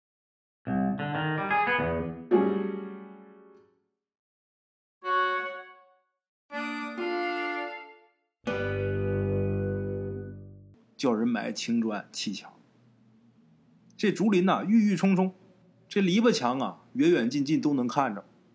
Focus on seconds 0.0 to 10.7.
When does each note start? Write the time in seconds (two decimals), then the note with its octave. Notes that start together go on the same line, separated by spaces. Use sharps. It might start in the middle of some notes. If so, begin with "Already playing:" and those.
0.67 C2
0.99 D3
1.15 D#3
1.38 G3
1.51 G#4
1.67 B3
1.79 E2
2.31 F#3 G3 A3 C#4 F#4 G#4
5.04 F#4 C#5 F#5
6.52 A#3 D4 D6 D#6
6.97 D4 F4 A4 F5
8.47 G1 G3 B3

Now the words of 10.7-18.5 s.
叫人买青砖砌墙。这竹林呐，郁郁葱葱，这篱笆墙啊，远远近近都能看着。